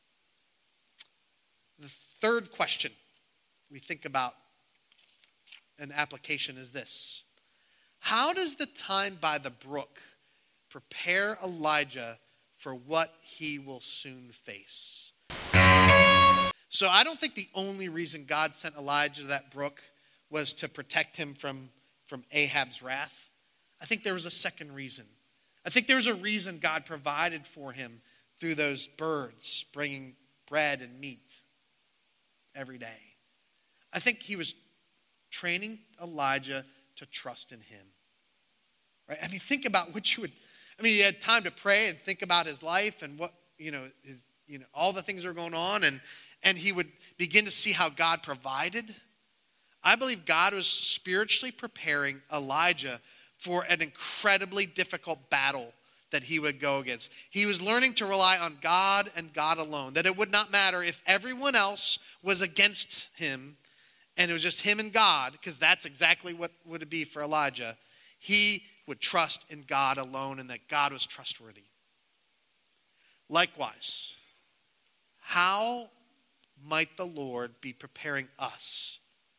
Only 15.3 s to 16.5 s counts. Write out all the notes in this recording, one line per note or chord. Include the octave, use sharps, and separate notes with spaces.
F#2
C#5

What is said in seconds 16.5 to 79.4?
So I don't think the only reason God sent Elijah to that brook was to protect him from, from Ahab's wrath. I think there was a second reason. I think there was a reason God provided for him through those birds bringing bread and meat every day. I think he was training Elijah to trust in him. Right? I mean, think about what you would. I mean, he had time to pray and think about his life and what you know, his, you know, all the things that are going on, and, and he would begin to see how God provided. I believe God was spiritually preparing Elijah for an incredibly difficult battle that he would go against. He was learning to rely on God and God alone, that it would not matter if everyone else was against him and it was just him and God, because that's exactly what would it be for Elijah. He would trust in God alone and that God was trustworthy. Likewise, how might the Lord be preparing us